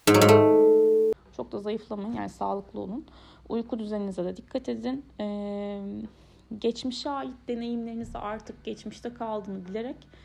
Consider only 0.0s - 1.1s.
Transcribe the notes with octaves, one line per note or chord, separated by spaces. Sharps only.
G#2
F#3
G#2
A3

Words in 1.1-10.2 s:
Çok da zayıflamayın yani sağlıklı olun. Uyku düzeninize de dikkat edin. Ee, geçmişe ait deneyimlerinizi artık geçmişte kaldığını bilerek